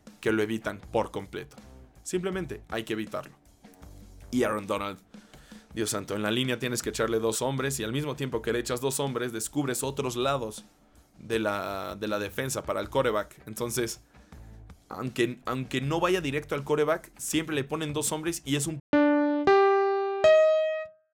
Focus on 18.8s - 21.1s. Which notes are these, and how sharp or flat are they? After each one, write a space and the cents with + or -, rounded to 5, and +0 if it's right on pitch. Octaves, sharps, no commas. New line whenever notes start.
D4 -5
G4 +5
D#5 +15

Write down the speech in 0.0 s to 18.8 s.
que lo evitan por completo. Simplemente hay que evitarlo. Y Aaron Donald Dios santo, en la línea tienes que echarle dos hombres y al mismo tiempo que le echas dos hombres descubres otros lados de la, de la defensa para el coreback. Entonces, aunque, aunque no vaya directo al coreback, siempre le ponen dos hombres y es un